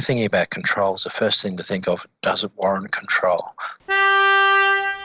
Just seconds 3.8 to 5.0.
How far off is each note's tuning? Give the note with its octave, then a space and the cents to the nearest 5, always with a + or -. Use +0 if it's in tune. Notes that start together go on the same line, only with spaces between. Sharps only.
G4 +5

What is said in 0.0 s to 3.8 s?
thinking about controls, the first thing to think of, does it warrant control?